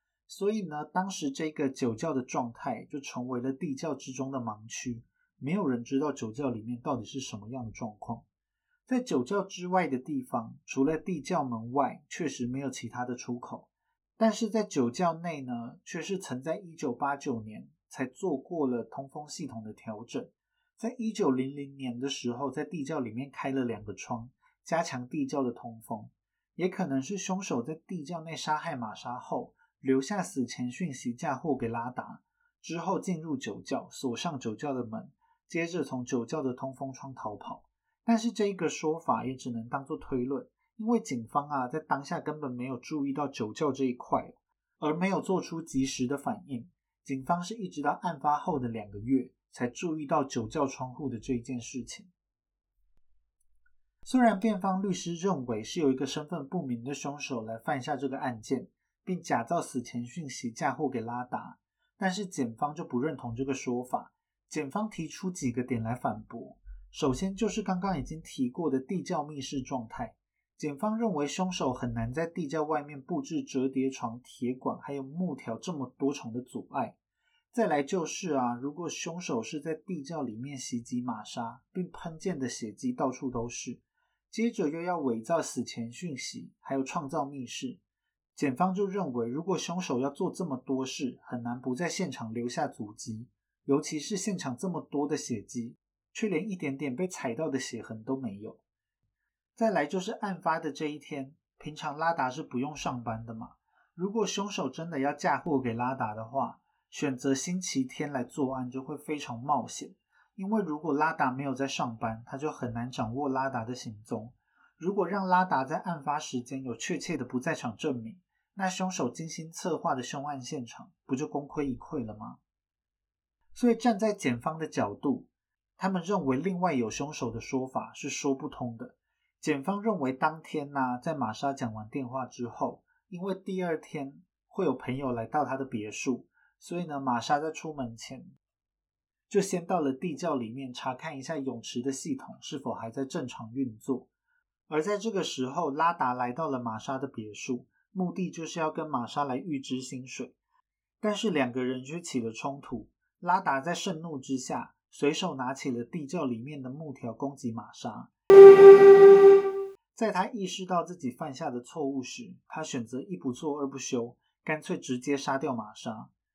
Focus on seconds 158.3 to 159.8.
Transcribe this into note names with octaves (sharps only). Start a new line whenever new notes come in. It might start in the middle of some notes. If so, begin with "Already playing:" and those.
Already playing: G4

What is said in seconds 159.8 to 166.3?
在他意识到自己犯下的错误时，他选择一不做二不休，干脆直接杀掉玛莎。